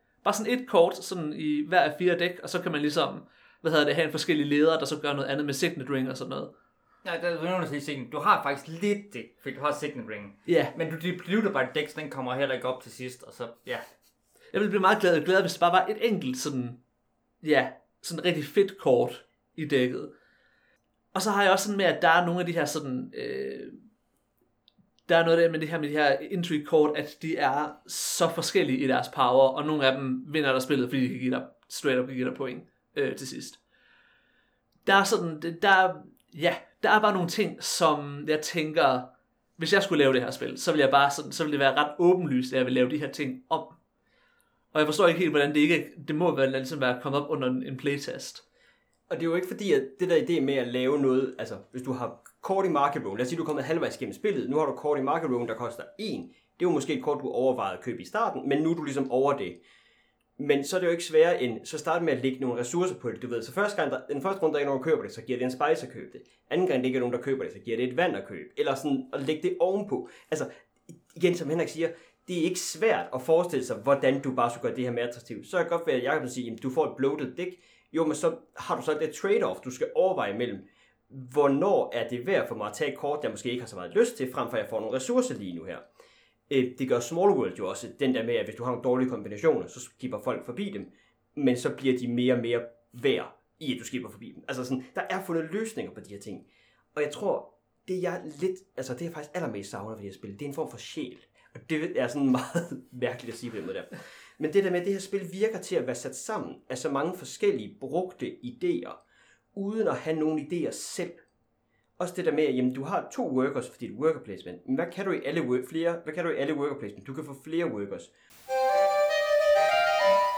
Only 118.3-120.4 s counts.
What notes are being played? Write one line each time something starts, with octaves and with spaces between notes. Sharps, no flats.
C5 G5
D5
D5
D5 D#5
D5 D#5
D5 D#5
D#5 G5
F5 G5
D#5
D5 B5